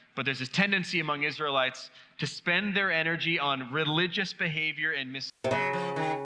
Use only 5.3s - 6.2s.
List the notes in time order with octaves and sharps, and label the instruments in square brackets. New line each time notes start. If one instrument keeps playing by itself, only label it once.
[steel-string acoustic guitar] C3
[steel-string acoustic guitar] C#3 [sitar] F#3
[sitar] F3
D#3